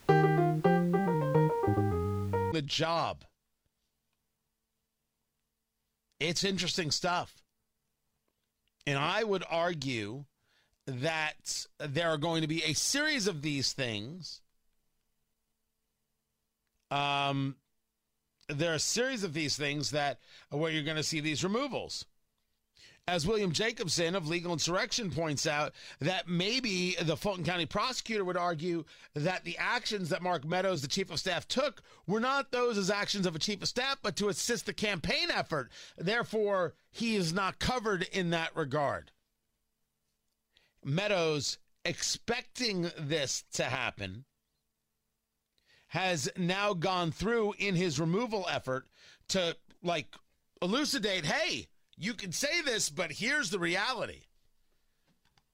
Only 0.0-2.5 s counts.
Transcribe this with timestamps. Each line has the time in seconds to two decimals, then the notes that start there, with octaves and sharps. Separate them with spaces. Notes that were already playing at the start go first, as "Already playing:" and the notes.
0.09 D#3 G4
0.23 G4
0.37 F4
0.64 F3 G4
0.93 G4
0.99 G3
1.06 F3 A#4
1.14 D#3
1.20 D3 C5
1.35 D#3 A#4
1.50 A#4
1.63 G#2 G4
1.77 G#2 G4
1.91 F2 G#4
2.05 G2
2.33 A#4